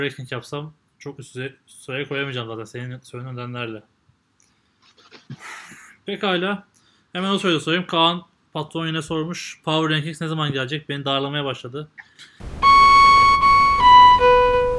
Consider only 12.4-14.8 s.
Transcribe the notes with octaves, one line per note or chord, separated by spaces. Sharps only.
C#6
C#6
B5
B4